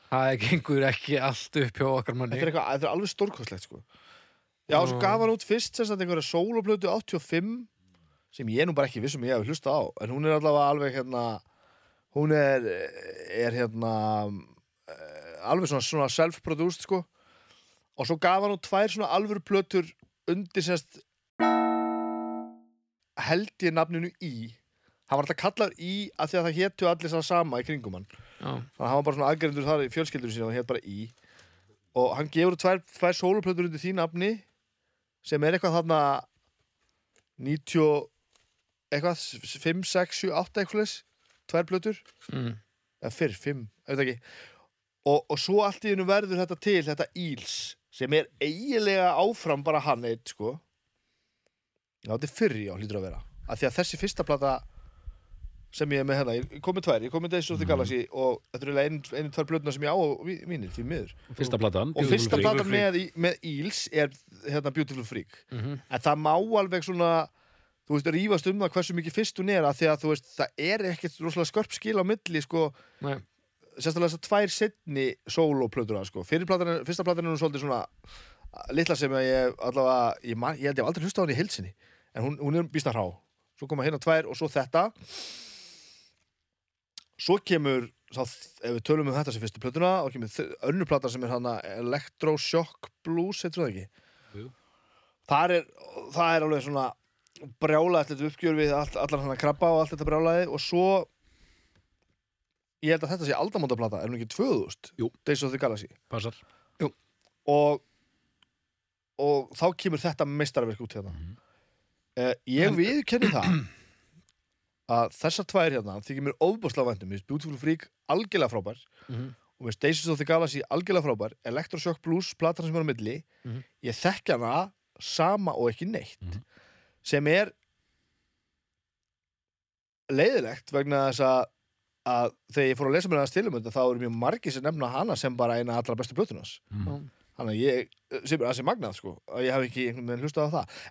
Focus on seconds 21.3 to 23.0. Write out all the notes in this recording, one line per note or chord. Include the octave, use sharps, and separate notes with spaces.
A#3 E4 D#5 F#5 A5 E6